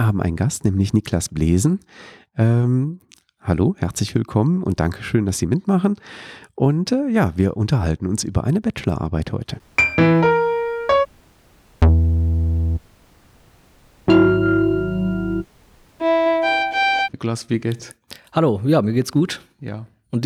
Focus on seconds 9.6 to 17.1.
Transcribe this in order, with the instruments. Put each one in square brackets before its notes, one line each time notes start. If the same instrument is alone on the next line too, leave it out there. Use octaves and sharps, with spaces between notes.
[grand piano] D7
E3
A#4
C#5
[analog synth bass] E2
[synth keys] G#1 F#3 E4 F6
[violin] E4
G5
G5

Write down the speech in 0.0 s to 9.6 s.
wir haben einen Gast, nämlich Niklas Blesen. Ähm, hallo, herzlich willkommen und danke schön, dass Sie mitmachen. Und äh, ja, wir unterhalten uns über eine Bachelorarbeit heute.